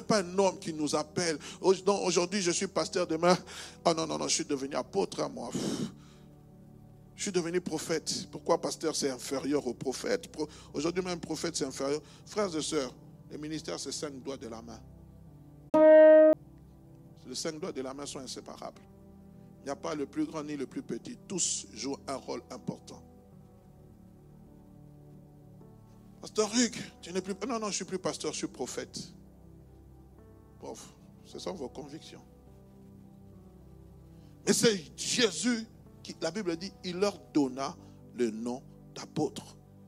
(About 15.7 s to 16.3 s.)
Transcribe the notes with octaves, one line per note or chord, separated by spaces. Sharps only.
D#4